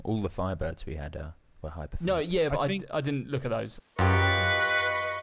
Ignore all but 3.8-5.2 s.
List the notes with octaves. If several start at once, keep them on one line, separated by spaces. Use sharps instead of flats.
F#2 F4 G4 B4 D#5 C#6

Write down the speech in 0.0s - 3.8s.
All the Firebirds we had uh, were high performance. no, yeah, but I I, think- I didn't look at those.